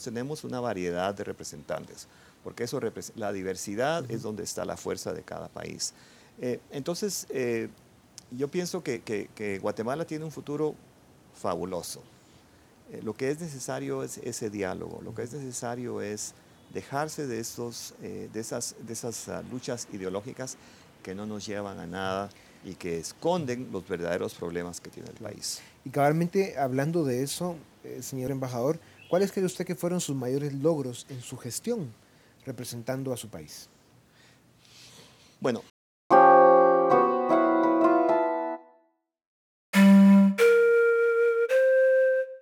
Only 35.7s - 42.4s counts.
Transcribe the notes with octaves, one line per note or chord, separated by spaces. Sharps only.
F3 C#4 G4
B3 F#4 B4 C5
F#3 E4 F5 F#5
B4
F4 E5
E5 A5
G3
A#4
C5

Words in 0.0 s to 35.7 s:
tenemos una variedad de representantes, porque eso la diversidad es donde está la fuerza de cada país. Eh, entonces, eh, yo pienso que, Guatemala tiene un futuro fabuloso. Eh, lo que es necesario es ese diálogo, lo que es necesario es dejarse de, estos, de esas, de esas ah, luchas ideológicas que no nos llevan a nada y que esconden los verdaderos problemas que tiene el país. Y cabalmente hablando de eso, eh, señor embajador, ¿cuáles cree usted que fueron sus mayores logros en su gestión representando a su país? Bueno,